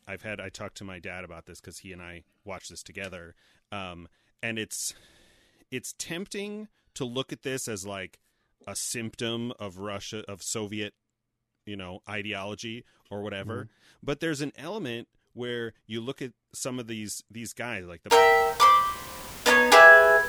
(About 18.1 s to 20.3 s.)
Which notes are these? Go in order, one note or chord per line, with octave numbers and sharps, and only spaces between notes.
A#4 E5 G5
C5 B5 D6
B3 D#4 A#4 C#5
G4 G#4 B4 E5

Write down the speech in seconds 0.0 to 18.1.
I've had I talked to my dad about this because he and I watched this together, um, and it's it's tempting to look at this as like a symptom of Russia of Soviet, you know, ideology or whatever. But there's an element where you look at some of these these guys like the